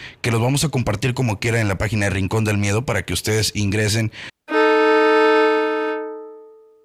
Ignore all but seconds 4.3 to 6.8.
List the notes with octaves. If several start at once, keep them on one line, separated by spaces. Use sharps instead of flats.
D#4 A4